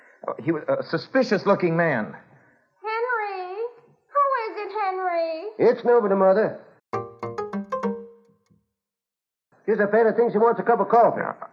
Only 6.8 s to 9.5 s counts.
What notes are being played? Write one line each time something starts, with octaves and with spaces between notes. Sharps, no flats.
A#2 G4
A#2
G#4
G3
C5
G3 A#4